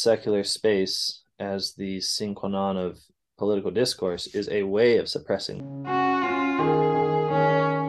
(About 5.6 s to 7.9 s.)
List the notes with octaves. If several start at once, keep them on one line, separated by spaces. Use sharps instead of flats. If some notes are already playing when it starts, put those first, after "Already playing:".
Already playing: C#3
C#4 F#4
C#4 F4
D#3 G#4
D#3
D#3 C#4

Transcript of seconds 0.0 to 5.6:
secular space as the sine qua non of political discourse is a way of suppressing